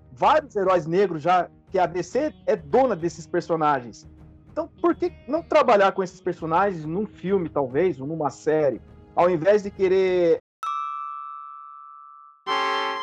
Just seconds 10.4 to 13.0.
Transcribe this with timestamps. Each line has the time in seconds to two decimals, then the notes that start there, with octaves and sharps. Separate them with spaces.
10.63 D6 E6
12.47 C#4 G4 A4 C6